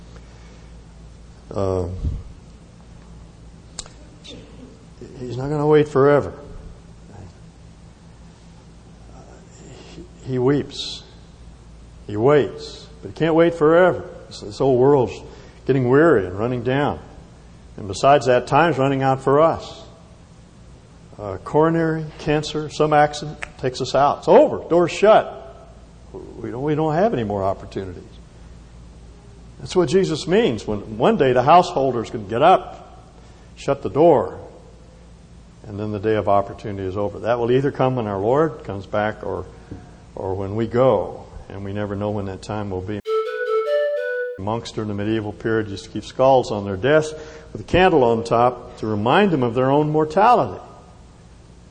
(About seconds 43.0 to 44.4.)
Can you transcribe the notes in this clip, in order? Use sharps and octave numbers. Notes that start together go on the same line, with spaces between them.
A4
B4
A4
D5
B4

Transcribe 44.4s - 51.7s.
Monks during the medieval period used to keep skulls on their desks with a candle on top to remind them of their own mortality.